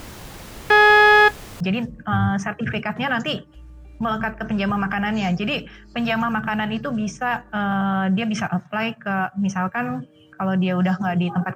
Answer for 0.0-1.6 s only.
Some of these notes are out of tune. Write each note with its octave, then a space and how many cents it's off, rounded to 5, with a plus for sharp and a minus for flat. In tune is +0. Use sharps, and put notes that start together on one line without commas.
G#4 +20